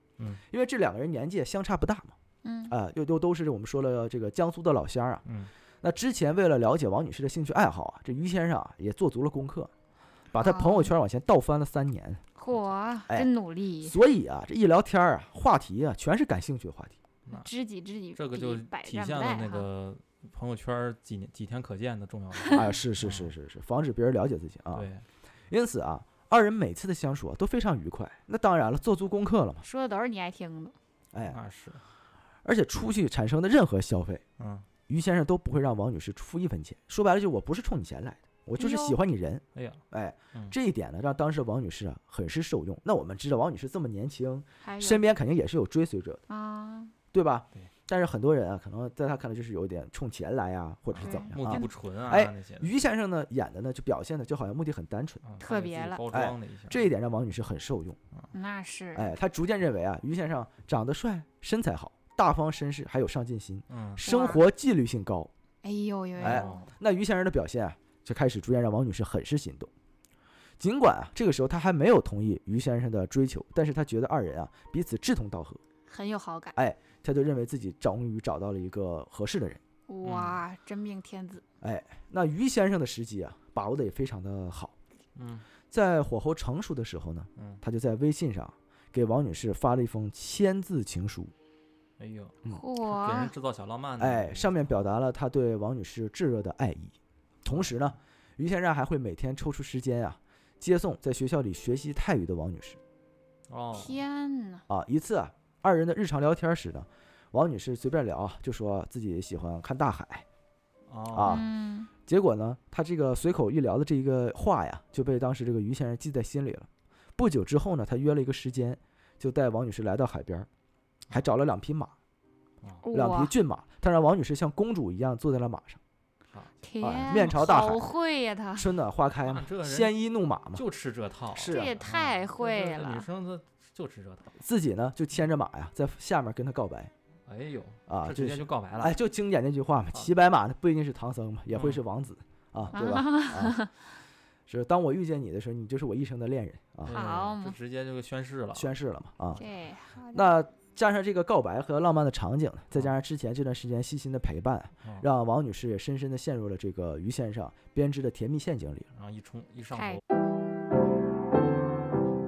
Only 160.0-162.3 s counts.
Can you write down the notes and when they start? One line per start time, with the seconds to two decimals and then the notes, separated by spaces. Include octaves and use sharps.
160.10 E3 G3 E4 G4
160.70 D2 C3 G3 E4
161.32 E2 D3 C4 A4 C5
161.92 C3 E3 G3